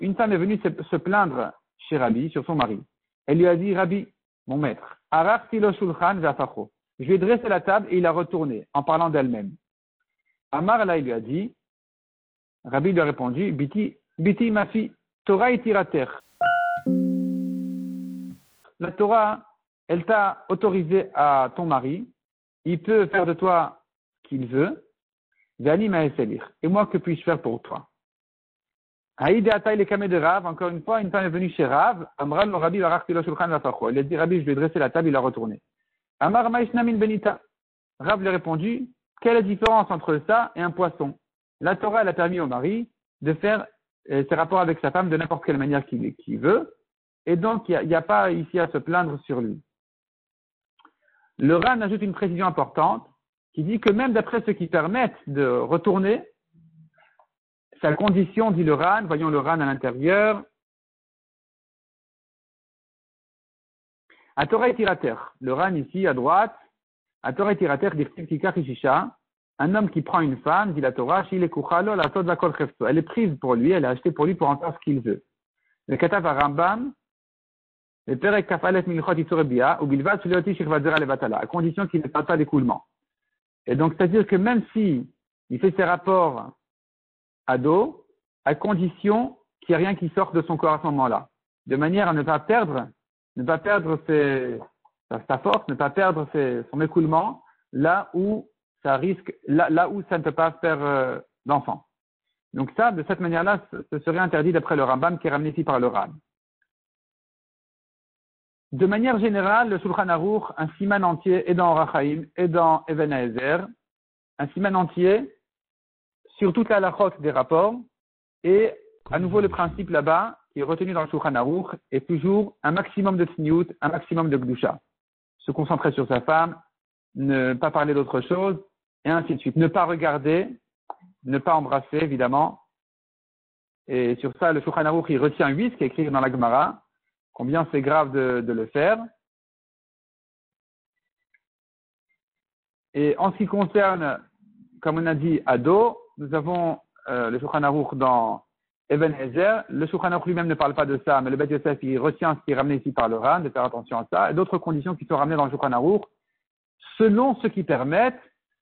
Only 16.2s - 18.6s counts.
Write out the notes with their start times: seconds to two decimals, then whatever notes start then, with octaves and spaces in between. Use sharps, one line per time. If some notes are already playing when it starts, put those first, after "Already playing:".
16.41 F5 F6 F#6
16.86 F#3 C4